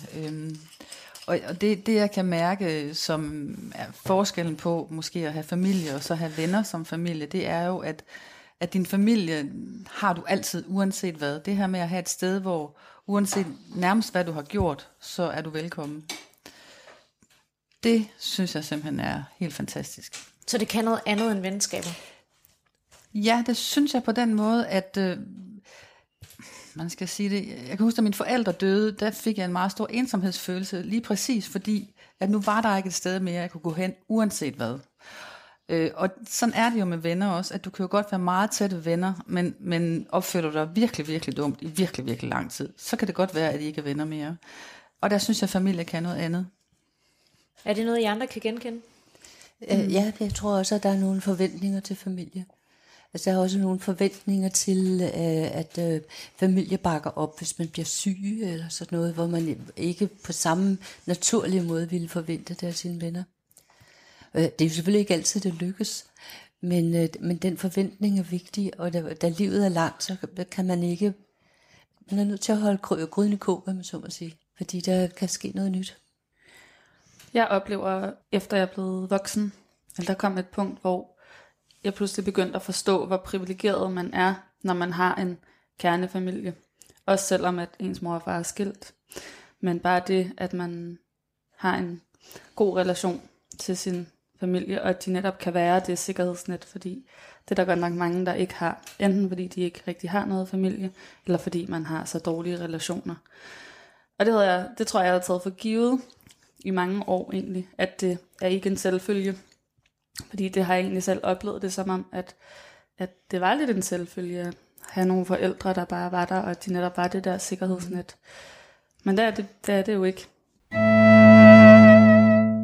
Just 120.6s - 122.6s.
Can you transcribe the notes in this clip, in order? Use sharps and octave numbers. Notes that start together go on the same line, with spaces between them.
A2 E5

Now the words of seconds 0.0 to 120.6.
Øh, og og det, det jeg kan mærke, som er forskellen på måske at have familie og så have venner som familie, det er jo, at, at din familie har du altid, uanset hvad. Det her med at have et sted, hvor uanset nærmest hvad du har gjort, så er du velkommen. Det synes jeg simpelthen er helt fantastisk. Så det kan noget andet end venskaber? Ja, det synes jeg på den måde, at øh, man skal sige det. Jeg kan huske, at mine forældre døde, der fik jeg en meget stor ensomhedsfølelse, lige præcis fordi, at nu var der ikke et sted mere, jeg kunne gå hen, uanset hvad. Øh, og sådan er det jo med venner også, at du kan jo godt være meget tætte venner, men, men opfører du dig virkelig, virkelig dumt i virkelig, virkelig lang tid, så kan det godt være, at I ikke er venner mere. Og der synes jeg, at familie kan noget andet. Er det noget, I andre kan genkende? Mm. Ja, jeg tror også, at der er nogle forventninger til familie. Altså, der er også nogle forventninger til, øh, at øh, familie bakker op, hvis man bliver syg eller sådan noget, hvor man ikke på samme naturlige måde ville forvente det af sine venner. Øh, Det er jo selvfølgelig ikke altid, det lykkes, men, øh, men den forventning er vigtig, og da, da livet er langt, så kan man ikke, man er nødt til at holde gry- gryden i kog, hvad man så må sige, fordi der kan ske noget nyt. Jeg oplever, efter jeg er blevet voksen, at der kom et punkt, hvor jeg pludselig begyndte at forstå, hvor privilegeret man er, når man har en kernefamilie. Også selvom at ens mor og far er skilt. Men bare det, at man har en god relation til sin familie, og at de netop kan være det sikkerhedsnet, fordi det er der godt nok mange, der ikke har. Enten fordi de ikke rigtig har noget familie, eller fordi man har så dårlige relationer. Og det, havde jeg, det tror jeg, jeg har taget for givet i mange år egentlig, at det er ikke en selvfølge. Fordi det har jeg egentlig selv oplevet det som om, at, at det var lidt en selvfølge at have nogle forældre, der bare var der, og de netop var det der sikkerhedsnet. Men der er det, der er det jo ikke.